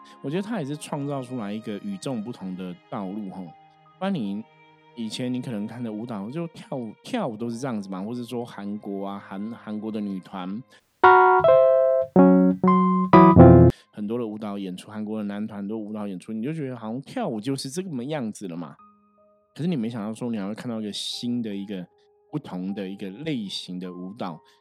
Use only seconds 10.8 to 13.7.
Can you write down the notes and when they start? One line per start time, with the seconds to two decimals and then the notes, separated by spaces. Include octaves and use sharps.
11.04 F#4 F#5 A#5 B5 C#6 F6
11.44 C5 E5
12.16 F#3 C#4
12.63 F#3 C6
13.13 E3 F#3 E4 B5 D6 D#6
13.36 F2 B2 E3 C4 F4